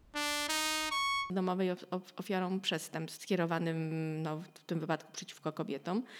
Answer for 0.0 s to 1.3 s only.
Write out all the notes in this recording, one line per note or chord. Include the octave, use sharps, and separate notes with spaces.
D4
D#4
C#6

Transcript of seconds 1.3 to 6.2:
domowej, ofiarom przestępstw skierowanym no, w tym wypadku przeciwko kobietom.